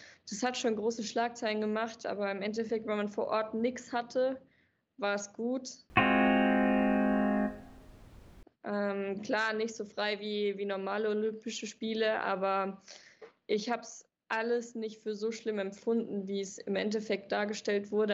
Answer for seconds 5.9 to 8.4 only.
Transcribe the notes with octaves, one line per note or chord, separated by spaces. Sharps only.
G#3 C4 F4 F#4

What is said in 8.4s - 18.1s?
Ähm, klar, nicht so frei wie, wie normale Olympische Spiele, aber ich habe es alles nicht für so schlimm empfunden, wie es im Endeffekt dargestellt wurde.